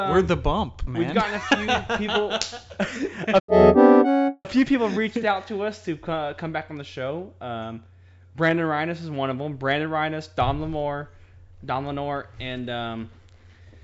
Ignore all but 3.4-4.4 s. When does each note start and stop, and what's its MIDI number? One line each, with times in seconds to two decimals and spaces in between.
3.51 3.70 40
3.51 3.70 54
3.51 3.70 68
3.51 3.70 69
3.51 3.70 75
3.51 3.70 76
3.75 4.01 59
3.75 4.01 60
3.75 4.01 62
3.75 4.01 67
4.04 4.27 61
4.04 4.27 78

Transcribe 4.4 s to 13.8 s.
few people reached out to us to co- come back on the show. Um, Brandon Reines is one of them. Brandon Reines, Dom Lemore, Dom Lenore, and um,